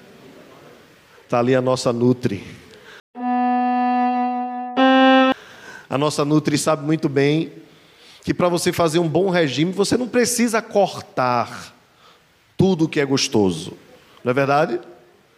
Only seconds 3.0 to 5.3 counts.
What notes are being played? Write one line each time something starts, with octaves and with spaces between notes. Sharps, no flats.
B3
C4